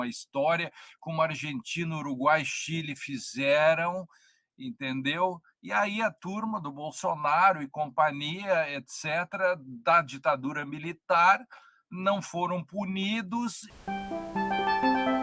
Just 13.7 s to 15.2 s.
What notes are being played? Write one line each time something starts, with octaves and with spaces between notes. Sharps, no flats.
G3 G5
E4
G3 A5
G5
G4
A5
C4 A5
G5
C4 E5